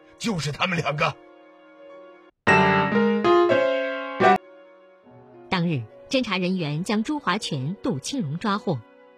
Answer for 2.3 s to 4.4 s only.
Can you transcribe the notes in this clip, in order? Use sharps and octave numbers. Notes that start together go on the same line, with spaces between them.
F#2 D3 G3 D4 A#6 E7
G#3 A#4
F4 G#4
C#4 C5 C#5 E5
G3 F#4 G4 B4 E5 F#5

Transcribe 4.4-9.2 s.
当日，侦查人员将朱华全、杜青荣抓获。